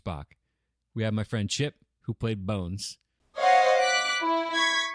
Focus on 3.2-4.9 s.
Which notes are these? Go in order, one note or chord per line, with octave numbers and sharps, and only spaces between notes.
C5 C#5 D#5 F5 F#5
D6 F#6 B6
E4
C#6 G#6 B6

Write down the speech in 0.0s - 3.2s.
Spock, we had my friend Chip who played Bones,